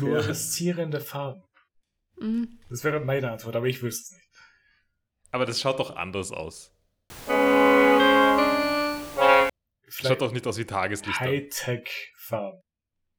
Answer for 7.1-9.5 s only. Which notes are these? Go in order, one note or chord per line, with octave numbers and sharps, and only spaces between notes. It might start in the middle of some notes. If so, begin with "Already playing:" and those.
G#3 B3 C#4
C5
D4
C#3 C4 C#4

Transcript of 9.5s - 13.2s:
Schaut Vielleicht doch nicht aus wie Tageslicht. Hightech-Farben.